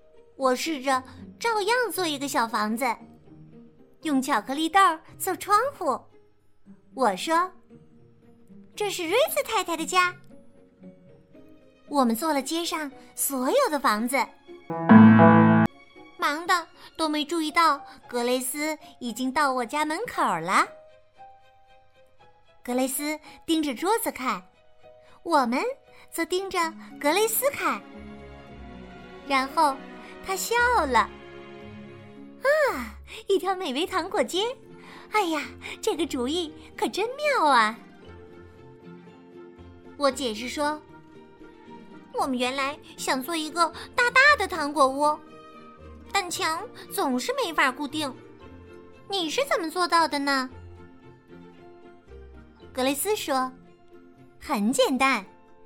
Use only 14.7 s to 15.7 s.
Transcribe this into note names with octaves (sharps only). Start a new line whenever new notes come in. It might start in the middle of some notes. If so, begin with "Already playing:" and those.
Already playing: E3
A2
E3